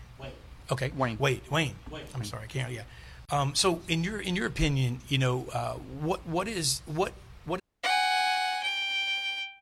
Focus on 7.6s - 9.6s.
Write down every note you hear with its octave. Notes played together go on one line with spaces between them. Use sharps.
F#5 G#5
G5